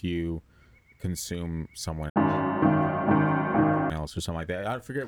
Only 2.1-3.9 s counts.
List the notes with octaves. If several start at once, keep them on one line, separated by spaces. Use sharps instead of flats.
G#1 F#2 D#3
G#1 F#2 D#3
G#1 F#2 D#3
G#1 F#2 D#3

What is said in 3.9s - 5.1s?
else or something like that. I forget